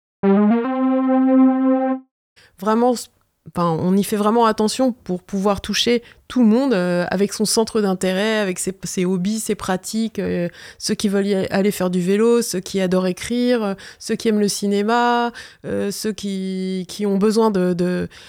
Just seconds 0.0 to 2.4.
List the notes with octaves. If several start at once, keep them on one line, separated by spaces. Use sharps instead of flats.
G3
G#3
A#3
C4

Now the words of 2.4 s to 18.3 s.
vraiment On y fait vraiment attention pour pouvoir toucher tout le monde euh, avec son centre d'intérêt, avec ses, hobbies, ses pratiques, euh, ceux qui veulent aller faire du vélo, ceux qui adorent écrire, euh, ceux qui aiment le cinéma, euh, ceux qui, qui ont besoin de, de,